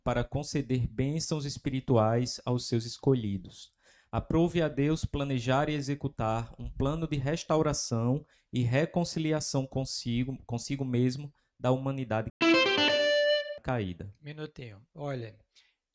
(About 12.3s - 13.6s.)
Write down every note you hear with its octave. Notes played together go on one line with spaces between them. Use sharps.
E4
C5
G4
D4
D5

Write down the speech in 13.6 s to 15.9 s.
caída. Minutinho. Olha,